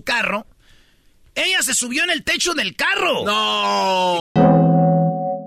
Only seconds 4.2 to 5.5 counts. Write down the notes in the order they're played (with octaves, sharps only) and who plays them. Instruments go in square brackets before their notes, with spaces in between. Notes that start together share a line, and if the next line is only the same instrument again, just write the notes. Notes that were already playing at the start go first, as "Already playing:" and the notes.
[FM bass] E3 [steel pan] G#3 B3 C4 [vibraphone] C#5 F#5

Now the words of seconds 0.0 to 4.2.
carro, ella se subió en el techo del carro. ¡No!